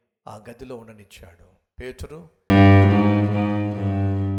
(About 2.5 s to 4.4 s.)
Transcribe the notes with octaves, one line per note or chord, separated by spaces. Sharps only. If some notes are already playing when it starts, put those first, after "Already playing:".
Already playing: G2
G#2
G#2
G2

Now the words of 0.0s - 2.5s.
ఆ గదిలో ఉండనిచ్చాడు. పేతురు